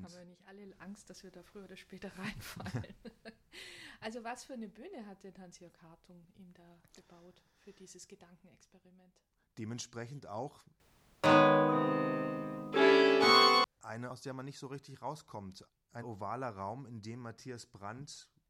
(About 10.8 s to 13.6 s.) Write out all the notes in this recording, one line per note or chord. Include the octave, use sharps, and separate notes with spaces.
D#3 G#3 B3 C#5
C3 D#6
C#4 D4 E4 G4 A4
B3 C4 C5 F#5 A5 C#6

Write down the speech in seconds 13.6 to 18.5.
eine, aus der man nicht so richtig rauskommt. Ein ovaler Raum, in dem Matthias Brandt